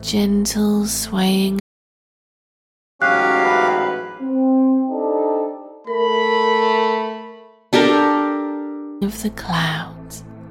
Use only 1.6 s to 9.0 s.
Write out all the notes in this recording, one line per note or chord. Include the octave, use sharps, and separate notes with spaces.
A1 G#2 F#3 C#4 G4 F5 F#6
B4
C4
D4 D#4 G4 A4 C5 D5
A3 A#4 B5
D4 G4 A4 A#4